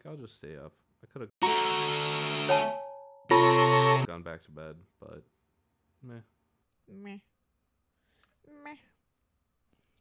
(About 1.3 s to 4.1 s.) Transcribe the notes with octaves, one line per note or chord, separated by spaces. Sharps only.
A3 F#4 A#5
C#5 G#5 A5
C3 F4 A4 C#5 A#5